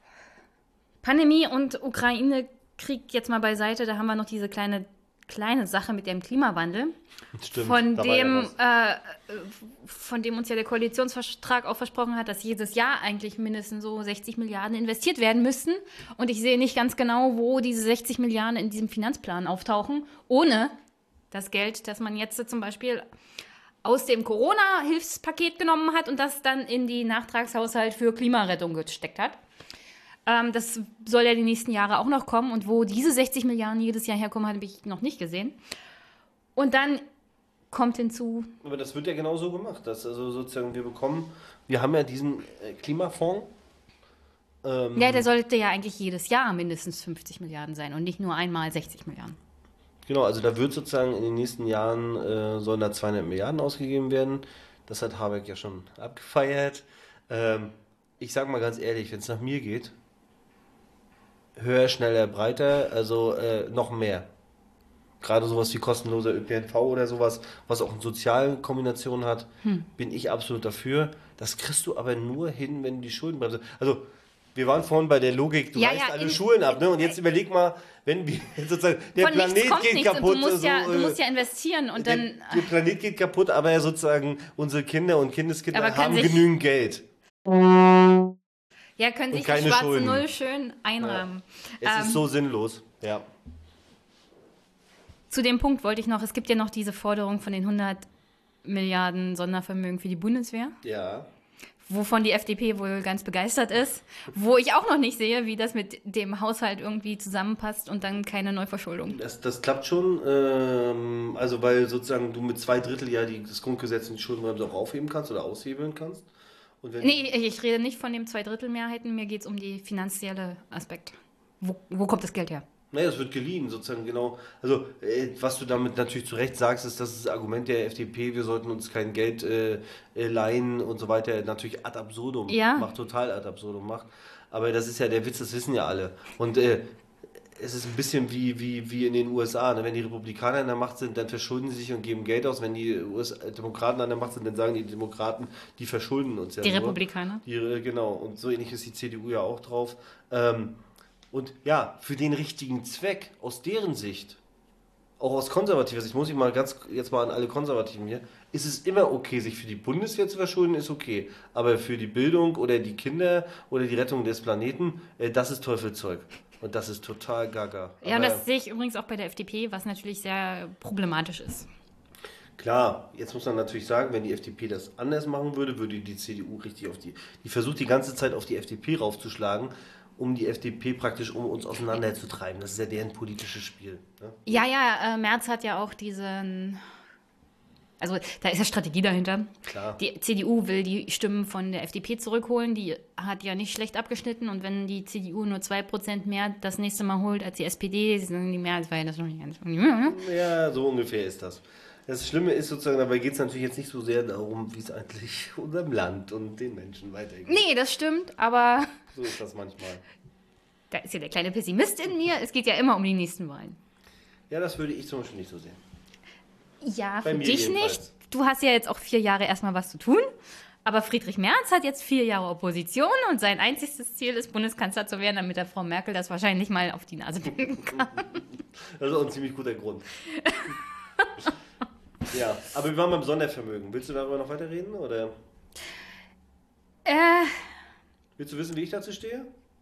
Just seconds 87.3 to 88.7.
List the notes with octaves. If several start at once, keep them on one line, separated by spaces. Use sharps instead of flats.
F#3